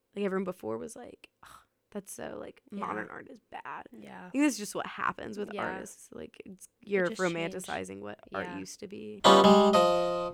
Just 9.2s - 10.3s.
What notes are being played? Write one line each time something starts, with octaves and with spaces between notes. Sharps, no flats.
G3 B3 C#4 D#4 F4 G4
G3 G#3
F3 D#5